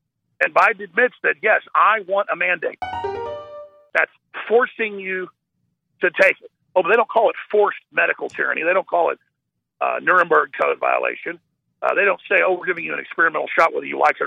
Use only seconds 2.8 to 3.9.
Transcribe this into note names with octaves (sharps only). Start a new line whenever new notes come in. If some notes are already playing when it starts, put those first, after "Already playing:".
F#5
A#5
G4
A#4
D5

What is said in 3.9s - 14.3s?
That's forcing you to take it. Oh, but they don't call it forced medical tyranny. They don't call it uh, Nuremberg Code violation. Uh, they don't say, "Oh, we're giving you an experimental shot, whether you like it